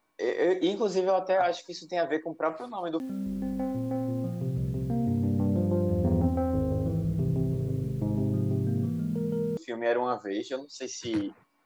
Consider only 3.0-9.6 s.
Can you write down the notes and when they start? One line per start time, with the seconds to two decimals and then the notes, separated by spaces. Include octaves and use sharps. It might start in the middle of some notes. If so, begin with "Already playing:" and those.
Already playing: C4
3.10 G3
3.26 G1
3.42 C4
3.59 C4
3.75 A#2
3.91 C4
4.08 A#2
4.24 F3
4.41 C3
4.57 C2
4.74 C3
4.90 A#3
5.07 G2
5.23 G2
5.40 G2
5.56 F3
5.71 F3
5.89 E2
6.04 E2
6.21 C4
6.37 C4
6.53 G#1
6.70 G#1
6.86 E3
7.04 C2
7.19 C3
7.36 C3
7.52 G#1
7.68 G#1
7.84 G#2
8.02 G#2
8.18 C3
8.34 F3
8.50 C3
8.67 A#3
8.83 E3
8.99 G#3
9.16 A#4
9.32 A#4